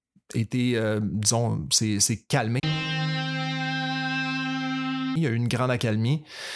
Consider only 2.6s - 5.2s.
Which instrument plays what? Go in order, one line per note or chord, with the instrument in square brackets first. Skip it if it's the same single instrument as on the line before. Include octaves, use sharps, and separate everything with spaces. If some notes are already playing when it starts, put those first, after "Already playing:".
[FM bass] D#3 [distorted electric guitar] C4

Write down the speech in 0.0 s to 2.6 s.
été, disons, c'est calmé.